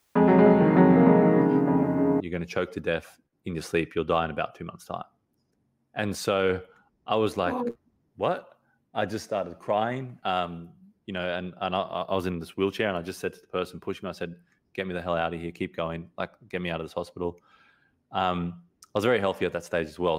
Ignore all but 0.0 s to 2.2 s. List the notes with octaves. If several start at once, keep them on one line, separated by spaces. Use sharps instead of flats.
F2 G#3
C3 F#3
G#3
F2
D#3
F2 F#3
C3
A#3
F2 G#3
D#3
C#3
C#3
F2
F2
C#3